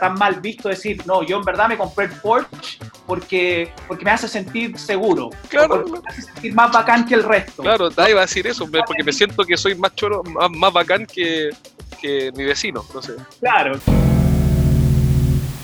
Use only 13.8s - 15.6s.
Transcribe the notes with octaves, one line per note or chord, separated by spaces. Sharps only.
F1 D2 C3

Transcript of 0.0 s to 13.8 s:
tan mal visto decir, no, yo en verdad me compré el Porsche porque, porque me hace sentir seguro, claro. me hace sentir más bacán que el resto. Claro, nadie va a decir eso, porque me siento que soy más choro, más, más bacán que, que mi vecino, no sé. Claro,